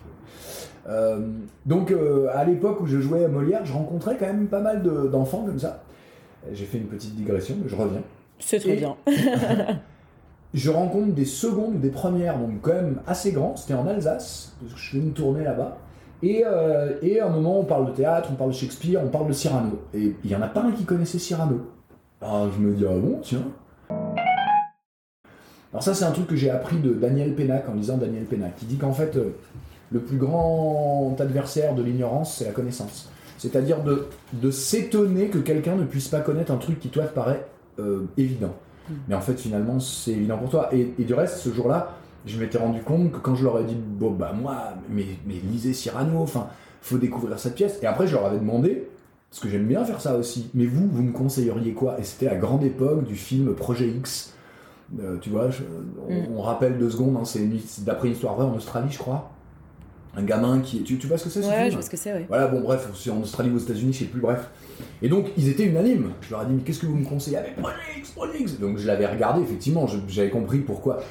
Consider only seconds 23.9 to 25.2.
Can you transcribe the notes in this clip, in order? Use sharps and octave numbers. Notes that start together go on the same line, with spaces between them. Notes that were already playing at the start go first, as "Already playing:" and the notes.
Already playing: G2 E3 A3 D#5
F5
F#5
G5
G#5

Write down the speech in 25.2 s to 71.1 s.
Alors ça, c'est un truc que j'ai appris de Daniel Pénac en lisant Daniel Pénac, qui dit qu'en fait, euh, le plus grand adversaire de l'ignorance, c'est la connaissance. C'est-à-dire de, de s'étonner que quelqu'un ne puisse pas connaître un truc qui, toi, te paraît euh, évident. Mais en fait, finalement, c'est évident pour toi. Et, et du reste, ce jour-là, je m'étais rendu compte que quand je leur ai dit, bon, bah moi, mais, mais lisez Cyrano, enfin, faut découvrir cette pièce. Et après, je leur avais demandé, Parce que j'aime bien faire ça aussi. Mais vous, vous me conseilleriez quoi? Et c'était la grande époque du film Projet X. Euh, tu vois, je- on, Mm. on rappelle deux secondes, hein, c'est d'après une histoire vraie en Australie, je crois. Un gamin qui. Tu, tu vois ce que c'est ce Ouais, film je vois ce que c'est, ouais. Voilà, bon, bref, c'est en Australie ou aux États-Unis, je sais plus, bref. Et donc, ils étaient unanimes. Je leur ai dit, mais qu'est-ce que vous me conseillez? Avec Project X, Project X Donc, je l'avais regardé, effectivement, j'avais compris pourquoi.